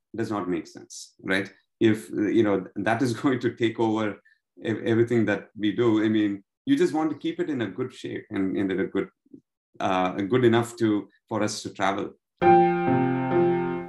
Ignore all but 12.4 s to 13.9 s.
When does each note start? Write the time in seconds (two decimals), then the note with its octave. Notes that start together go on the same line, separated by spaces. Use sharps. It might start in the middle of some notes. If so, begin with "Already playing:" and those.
12.42 F3 G5
12.87 C3
13.31 F3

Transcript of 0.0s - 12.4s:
does not make sense, right? If you know that is going to take over everything that we do, I mean, you just want to keep it in a good shape and in a good uh, good enough to for us to travel